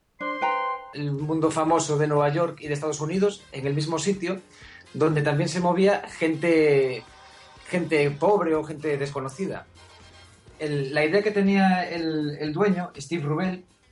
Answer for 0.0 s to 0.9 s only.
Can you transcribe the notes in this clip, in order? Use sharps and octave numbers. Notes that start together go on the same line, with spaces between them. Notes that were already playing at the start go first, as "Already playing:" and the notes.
D4 C5 C6
B4 G5 A#5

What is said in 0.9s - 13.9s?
mundo famoso de Nueva York y de Estados Unidos en el mismo sitio, donde también se movía gente, gente pobre o gente desconocida. la idea que tenía el, dueño, Steve Rubel,